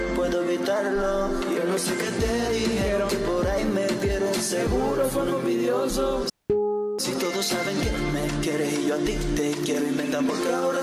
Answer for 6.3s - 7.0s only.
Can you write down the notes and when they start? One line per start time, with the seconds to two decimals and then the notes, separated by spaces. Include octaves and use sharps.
6.50 G#4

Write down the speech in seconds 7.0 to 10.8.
Si todos saben que me quieres y yo a ti te quiero inventar porque ahora